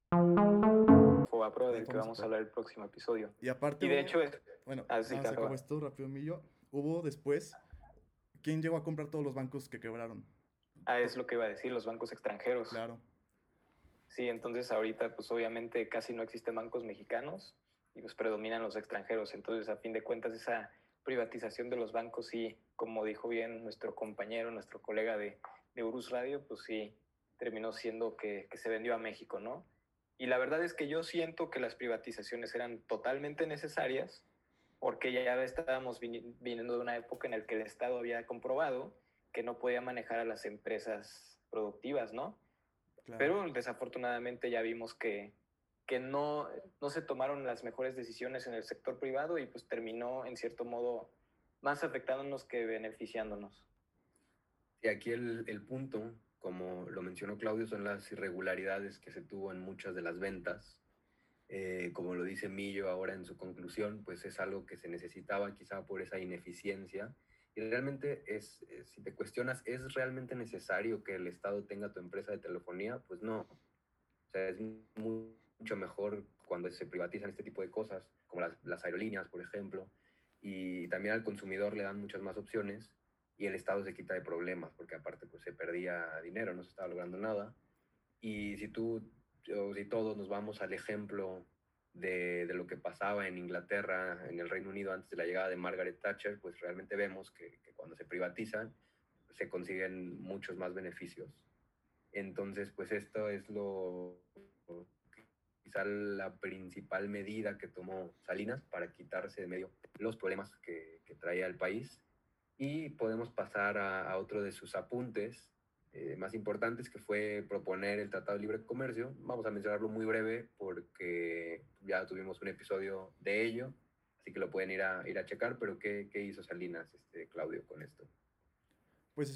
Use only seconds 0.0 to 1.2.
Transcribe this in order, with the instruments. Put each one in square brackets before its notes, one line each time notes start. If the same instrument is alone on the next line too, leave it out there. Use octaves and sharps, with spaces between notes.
[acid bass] F3
G#3
A3
[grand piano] G1 F#2 C#3 [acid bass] A3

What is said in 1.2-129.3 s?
Fobapro del que vamos a hablar el próximo episodio. Y aparte... Y de hecho... Es... Bueno, ah, sí, acabó esto rápido, Millo. Hubo después... ¿Quién llegó a comprar todos los bancos que quebraron? Ah, es lo que iba a decir, los bancos extranjeros. Claro. Sí, entonces ahorita pues obviamente casi no existen bancos mexicanos y pues predominan los extranjeros. Entonces a fin de cuentas esa privatización de los bancos sí, como dijo bien nuestro compañero, nuestro colega de, de Urus Radio, pues sí terminó siendo que, que, se vendió a México, ¿no? Y la verdad es que yo siento que las privatizaciones eran totalmente necesarias porque ya estábamos viniendo de una época en la que el Estado había comprobado que no podía manejar a las empresas productivas, ¿no? Pero desafortunadamente ya vimos que, que no, no se tomaron las mejores decisiones en el sector privado y pues terminó en cierto modo más afectándonos que beneficiándonos. Y aquí el, el punto, como lo mencionó Claudio, son las irregularidades que se tuvo en muchas de las ventas. Eh, como lo dice Millo ahora en su conclusión, pues es algo que se necesitaba quizá por esa ineficiencia y realmente es, eh, si te cuestionas, ¿es realmente necesario que el Estado tenga tu empresa de telefonía? Pues no. O sea, es mucho mejor cuando se privatizan este tipo de cosas, como las, las aerolíneas, por ejemplo, y también al consumidor le dan muchas más opciones y el Estado se quita de problemas, porque aparte pues se perdía dinero, no se estaba logrando nada. Y si tú, o si todos nos vamos al ejemplo de, de, lo que pasaba en Inglaterra, en el Reino Unido antes de la llegada de Margaret Thatcher, pues realmente vemos que, cuando se privatizan se consiguen muchos más beneficios. Entonces, pues esto es lo quizá la principal medida que tomó Salinas para quitarse de medio los problemas que, que traía el país. Y podemos pasar a, otro de sus apuntes, eh, más importantes, que fue proponer el Tratado de Libre Comercio. Vamos a mencionarlo muy breve porque ya tuvimos un episodio de ello, así que lo pueden ir a, ir a checar, pero ¿qué, qué hizo Salinas, este, Claudio, con esto? Pues se